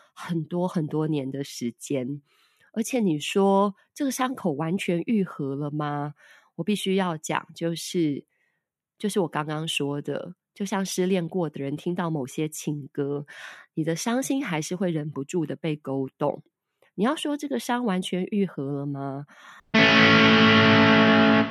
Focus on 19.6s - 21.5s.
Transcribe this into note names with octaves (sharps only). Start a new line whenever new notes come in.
A3 C#4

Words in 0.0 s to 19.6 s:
很多很多年的时间。而且你说这个伤口完全愈合了吗？我必须要讲，就是就是我刚刚说的。就像失恋过的人听到某些情歌，你的伤心还是会忍不住的被勾动。你要说这个伤完全愈合了吗？